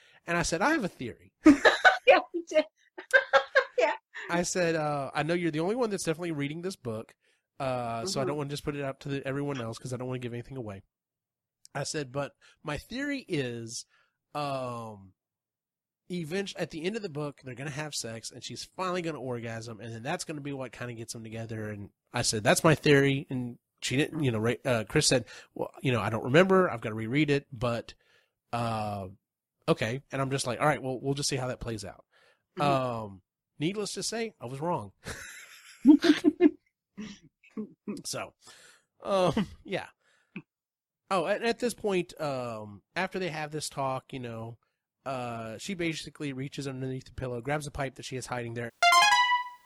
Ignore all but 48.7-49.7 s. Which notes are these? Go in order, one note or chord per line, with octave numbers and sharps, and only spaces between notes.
F5
C6
G#5
B5